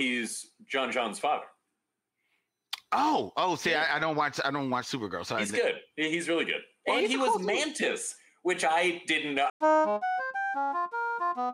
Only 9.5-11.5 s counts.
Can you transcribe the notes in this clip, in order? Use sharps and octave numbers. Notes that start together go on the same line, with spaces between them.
D#4
G#3
F#5
C5
G5
C#4
F4
A#4
F4
B3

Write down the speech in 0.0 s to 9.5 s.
He's John John's father. Oh, oh. See, Yeah. I, I don't watch. I don't watch Supergirl. So He's good. He's really good. Oh, and he was cool dude. Mantis, which I didn't know.